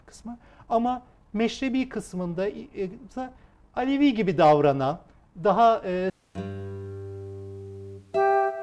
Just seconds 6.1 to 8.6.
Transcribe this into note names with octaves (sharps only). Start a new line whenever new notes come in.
G2 G3
G4 E5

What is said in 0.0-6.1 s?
kısmı. Ama meşrebi kısmında e, Alevi gibi davranan, daha e,